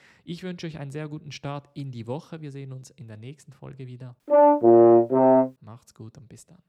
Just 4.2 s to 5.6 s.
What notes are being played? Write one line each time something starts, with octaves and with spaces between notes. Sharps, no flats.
D4
A#2
C3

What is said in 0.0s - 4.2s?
Ich wünsche euch einen sehr guten Start in die Woche. Wir sehen uns in der nächsten Folge wieder.